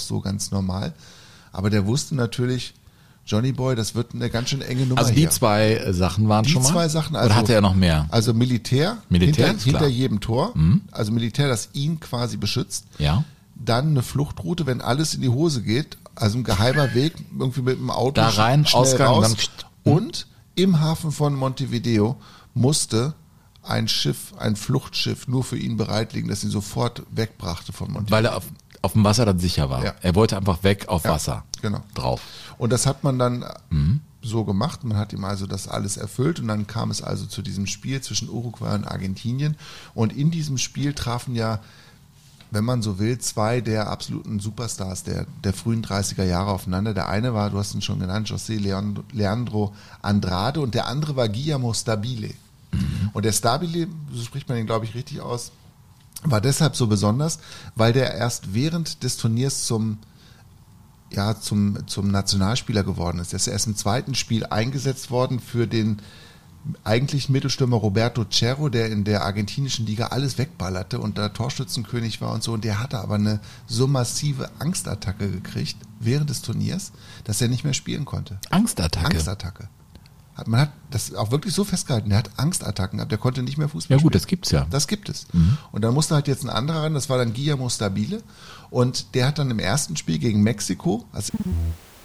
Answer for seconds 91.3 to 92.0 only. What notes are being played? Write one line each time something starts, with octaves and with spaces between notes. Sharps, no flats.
A3
G#3
F#3
E2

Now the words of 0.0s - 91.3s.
so ganz normal. Aber der wusste natürlich, Johnny Boy, das wird eine ganz schön enge Nummer Also die hier. zwei äh, Sachen waren Die schon mal? zwei Sachen, also, Oder hatte er noch mehr? Also Militär, Militär, hinter, hinter jedem Tor, Mhm. also Militär, das ihn quasi beschützt. Ja. Dann eine Fluchtroute, wenn alles in die Hose geht, also ein geheimer Weg, irgendwie mit dem Auto Da rein, Ausgang, raus. Und im Hafen von Montevideo musste ein Schiff, ein Fluchtschiff nur für ihn bereit liegen, das ihn sofort wegbrachte von Montevideo. Weil er auf, auf dem Wasser dann sicher war. Ja. Er wollte einfach weg auf Ja, Wasser. genau. Drauf. Und das hat man dann Mhm. so gemacht. Man hat ihm also das alles erfüllt und dann kam es also zu diesem Spiel zwischen Uruguay und Argentinien. Und in diesem Spiel trafen ja, wenn man so will, zwei der absoluten Superstars der, der frühen 30er Jahre aufeinander. Der eine war, du hast ihn schon genannt, José Leandro Andrade und der andere war Guillermo Stabile. Und der Stabile, so spricht man ihn, glaube ich, richtig aus, war deshalb so besonders, weil der erst während des Turniers zum ja, zum, zum Nationalspieler geworden ist. Er ist erst im zweiten Spiel eingesetzt worden für den eigentlichen Mittelstürmer Roberto Cerro, der in der argentinischen Liga alles wegballerte und da Torschützenkönig war und so. Und der hatte aber eine so massive Angstattacke gekriegt während des Turniers, dass er nicht mehr spielen konnte. Angstattacke. Angstattacke. Hat, man hat das auch wirklich so festgehalten. Der hat Angstattacken gehabt. Der konnte nicht mehr Fußball Ja gut, spielen. das gibt's ja. Das gibt es. Und dann musste halt jetzt ein anderer ran, das war dann Guillermo Stabile. Und der hat dann im ersten Spiel gegen Mexiko, als